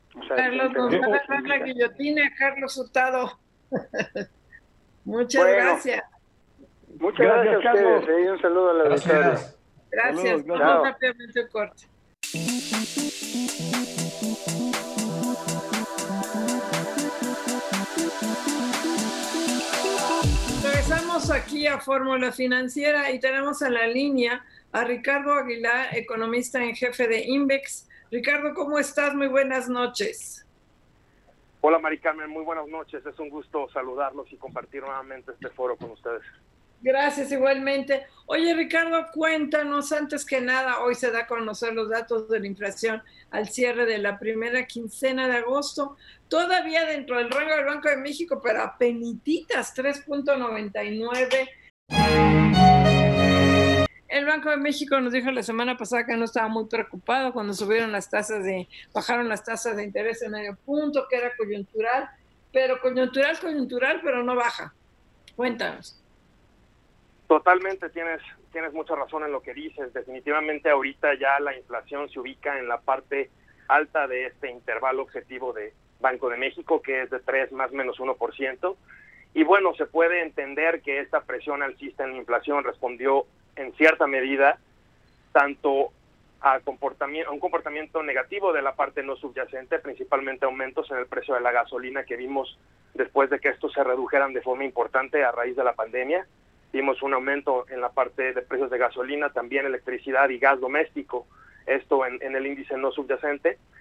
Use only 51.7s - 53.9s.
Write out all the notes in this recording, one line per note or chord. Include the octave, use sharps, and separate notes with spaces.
D#2 D#3 G#3 G#5
C#2 C#3 F#3 F#5
D#5
F#2 C#3 F#3 D#5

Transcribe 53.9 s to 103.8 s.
El Banco de México nos dijo la semana pasada que no estaba muy preocupado cuando subieron las tasas de, bajaron las tasas de interés en medio punto, que era coyuntural, pero coyuntural, coyuntural, pero no baja. Cuéntanos. Totalmente tienes, tienes mucha razón en lo que dices. Definitivamente ahorita ya la inflación se ubica en la parte alta de este intervalo objetivo de Banco de México, que es de 3 más menos 1%. Y bueno, se puede entender que esta presión alcista en la inflación respondió en cierta medida tanto a, comportamiento, a un comportamiento negativo de la parte no subyacente, principalmente aumentos en el precio de la gasolina que vimos después de que estos se redujeran de forma importante a raíz de la pandemia Vimos un aumento en la parte de precios de gasolina, también electricidad y gas doméstico, esto en, el índice no subyacente.